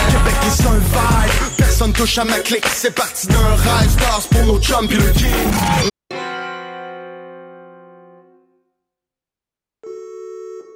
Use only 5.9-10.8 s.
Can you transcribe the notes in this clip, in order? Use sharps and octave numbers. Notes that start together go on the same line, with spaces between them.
F3 C4 F#4 B4
F#4 A4